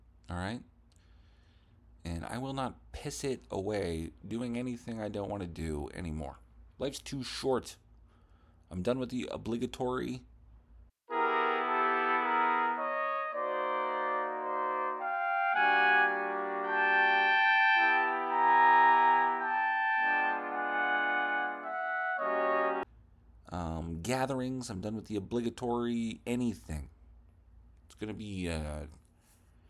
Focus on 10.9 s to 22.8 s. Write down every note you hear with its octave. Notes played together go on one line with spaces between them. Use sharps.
B3 E4 G4 G#4 A#4
G4 A4
G#4 A#4
C#5 D#5
A#3 D#4 F#4 C5 D5
C5 D5
F5 G5
G3 A#3 D4 F#4 F#5 G#5
G5 A5
B3 E4 G4
G#5 A#5
G5 A5
G#3 B3 D4 F4
F#5 G#5
E5 F#5
G3 A#3 C#4 F#4 C#5 D#5